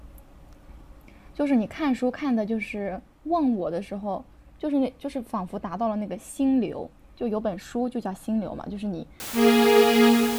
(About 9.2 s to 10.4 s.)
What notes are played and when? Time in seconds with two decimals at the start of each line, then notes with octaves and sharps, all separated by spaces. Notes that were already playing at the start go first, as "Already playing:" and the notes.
9.32 A#3 G#4